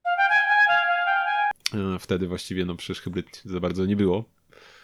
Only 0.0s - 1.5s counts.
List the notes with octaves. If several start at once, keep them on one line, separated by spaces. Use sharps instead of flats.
F5
G5
G#5
G#5
F5
F5
G5
G#5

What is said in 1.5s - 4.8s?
wtedy właściwie, no przecież hybryd za bardzo nie było.